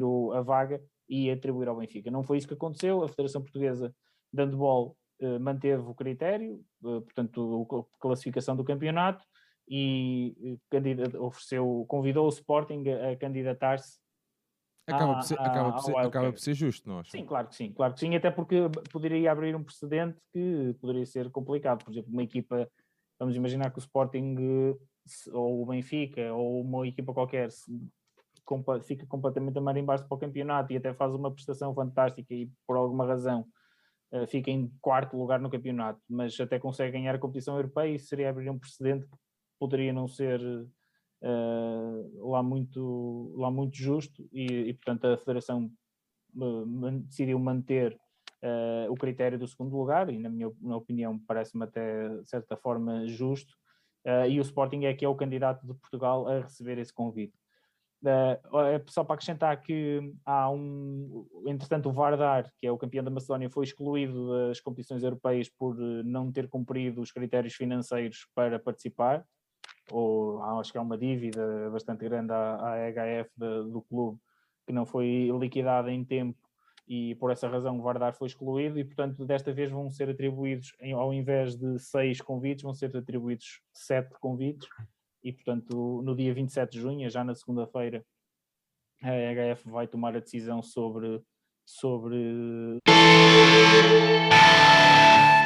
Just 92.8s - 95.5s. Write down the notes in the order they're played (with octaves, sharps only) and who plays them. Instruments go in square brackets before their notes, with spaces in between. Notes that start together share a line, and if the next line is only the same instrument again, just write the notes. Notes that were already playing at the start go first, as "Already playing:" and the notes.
[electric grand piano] E3 [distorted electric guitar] F4 C#5 [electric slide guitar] A4
[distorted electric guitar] D2 A2 [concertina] A5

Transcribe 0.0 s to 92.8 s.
o- a vaga e atribuir ao Benfica. Não foi isso que aconteceu. A Federação Portuguesa de Handball eh, manteve o critério, portanto, a classificação do campeonato e ofereceu, convidou o Sporting a, a candidatar-se Acaba, por ser, à- acaba, por ser, acaba por ser justo, não acho? Sim, claro que sim, claro que sim, até porque poderia abrir um precedente que poderia ser complicado. Por exemplo, uma equipa, vamos imaginar que o Sporting ou o Benfica ou uma equipa qualquer se fica completamente a marimbar-se para o campeonato e até faz uma prestação fantástica e por alguma razão eh, fica em quarto lugar no campeonato, mas até consegue ganhar a competição europeia, isso seria abrir um precedente que poderia não ser eh, lá, muito, lá muito justo e, e, portanto a Federação eh, decidiu manter eh, o critério do segundo lugar e na minha na opinião parece-me até de certa forma justo eh, e o Sporting é que é o candidato de Portugal a receber esse convite. Uh, só para acrescentar que há um, entretanto, o Vardar, que é o campeão da Macedónia, foi excluído das competições europeias por não ter cumprido os critérios financeiros para participar, ou acho que há uma dívida bastante grande à, à EHF da- do clube que não foi liquidada em tempo e por essa razão o Vardar foi excluído e portanto desta vez vão ser atribuídos, ao invés de seis convites, vão ser atribuídos sete convites e portanto no dia 27 de junho, já na segunda-feira, a EHF vai tomar a decisão sobre, sobre,